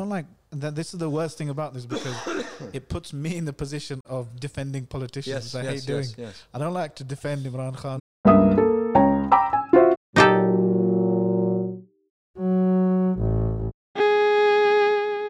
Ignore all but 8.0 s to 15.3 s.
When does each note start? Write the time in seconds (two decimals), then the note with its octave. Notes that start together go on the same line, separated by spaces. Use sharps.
8.25 C#2 G2 A#3 E5 D#6
8.58 A#3 A4
8.95 C#2 C#5 G5 A#5
9.32 G5 A#5 B5 D6 E6
9.53 G#5
9.73 F4 F#4 C5 E5
10.16 A#2 F#3 D#4 G4 A4
12.38 F#3
13.19 A1
13.97 G#4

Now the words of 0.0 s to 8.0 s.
don't like that. This is the worst thing about this because it puts me in the position of defending politicians. Yes. I yes. hate doing. yes. Yes. I don't like to defend Imran Khan.